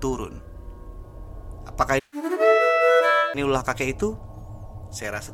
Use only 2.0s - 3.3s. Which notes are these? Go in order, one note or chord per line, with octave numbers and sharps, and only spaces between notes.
D4
E4
F#4
A4 E5
B4
B4
E4 D5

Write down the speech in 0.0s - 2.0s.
turun. Apakah